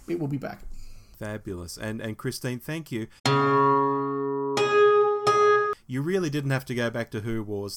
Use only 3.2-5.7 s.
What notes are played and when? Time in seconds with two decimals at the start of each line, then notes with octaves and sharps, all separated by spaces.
3.26 C#3
4.57 G#4
5.27 G#4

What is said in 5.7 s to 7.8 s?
You really didn't have to go back to Who Wars.